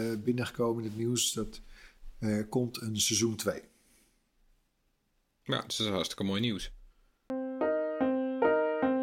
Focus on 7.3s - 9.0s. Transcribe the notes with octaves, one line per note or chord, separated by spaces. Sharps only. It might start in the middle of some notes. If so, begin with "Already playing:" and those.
Already playing: C4
D#4 A#4
C4
D#4 A#4
C4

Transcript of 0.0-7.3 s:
binnengekomen in het nieuws dat er komt een seizoen 2. Ja, dat is hartstikke mooi nieuws.